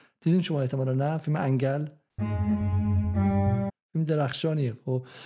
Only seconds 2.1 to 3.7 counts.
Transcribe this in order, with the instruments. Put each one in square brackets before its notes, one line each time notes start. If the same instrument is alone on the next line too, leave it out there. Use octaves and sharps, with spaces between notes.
[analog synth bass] G#2 [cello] G#3
[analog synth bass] F2
[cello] G#3
[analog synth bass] G2
G2
G2
F2
F2
[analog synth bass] G2 [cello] G3
[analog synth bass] G2
A#2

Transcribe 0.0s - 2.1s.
دیدین شما احتمالا نه؟ فیلم انگل؟